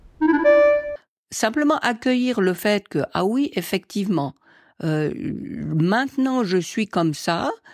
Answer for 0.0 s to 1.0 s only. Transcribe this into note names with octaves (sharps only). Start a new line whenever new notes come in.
D#4
E4
D4
E4
D5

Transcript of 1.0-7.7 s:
simplement accueillir le fait que, ah oui, effectivement, euh, maintenant je suis comme ça,